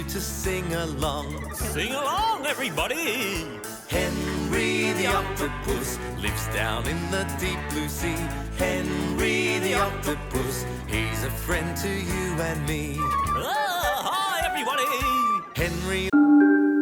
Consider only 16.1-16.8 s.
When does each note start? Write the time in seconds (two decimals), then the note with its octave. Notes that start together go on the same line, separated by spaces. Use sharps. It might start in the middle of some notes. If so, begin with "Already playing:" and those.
16.13 D4 F6
16.40 G4 G6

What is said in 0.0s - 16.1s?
to sing along. Sing along, everybody! Henry the octopus lives down in the deep blue sea. Henry the octopus, he's a friend to you and me. Ah, hi, everybody! Henry